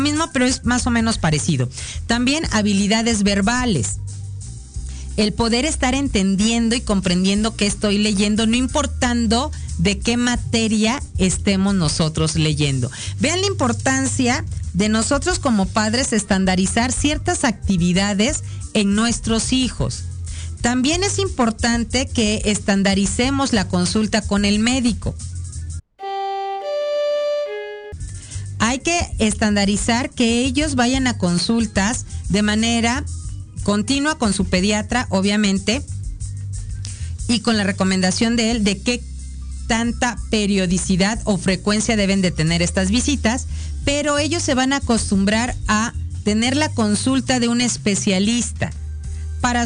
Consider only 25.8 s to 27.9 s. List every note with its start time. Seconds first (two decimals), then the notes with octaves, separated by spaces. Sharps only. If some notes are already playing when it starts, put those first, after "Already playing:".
26.00 G4
26.63 D5
27.48 G#4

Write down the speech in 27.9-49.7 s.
Hay que estandarizar que ellos vayan a consultas de manera continua con su pediatra, obviamente, y con la recomendación de él de qué tanta periodicidad o frecuencia deben de tener estas visitas, pero ellos se van a acostumbrar a tener la consulta de un especialista. Para